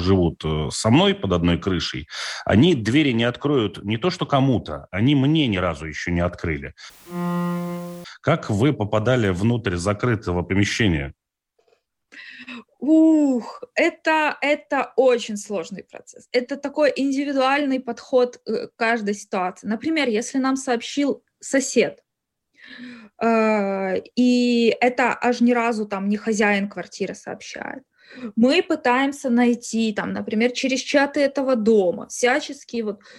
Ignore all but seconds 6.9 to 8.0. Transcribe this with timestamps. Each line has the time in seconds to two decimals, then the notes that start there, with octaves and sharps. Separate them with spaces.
7.09 F3